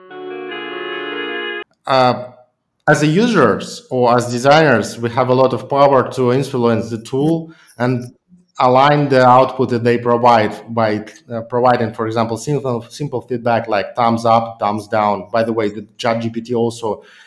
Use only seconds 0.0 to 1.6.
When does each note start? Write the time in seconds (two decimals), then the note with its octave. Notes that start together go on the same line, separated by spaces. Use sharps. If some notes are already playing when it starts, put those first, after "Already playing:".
Already playing: F#3
0.09 D3 F#4
0.30 A#3
0.49 D3 F4 G#4
0.70 F#3
0.90 D3
1.11 A#3
1.31 F4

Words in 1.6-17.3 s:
uh, as a users or as designers we have a lot of power to influence the tool and align the output that they provide by uh, providing, for example, simple simple feedback like thumbs up, thumbs down. By the way, the ChatGPT also